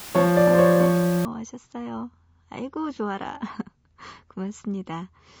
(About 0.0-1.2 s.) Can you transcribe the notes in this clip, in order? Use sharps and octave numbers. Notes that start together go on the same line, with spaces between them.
F3 C#5
D5
F3
C5
C#5
F3 C#5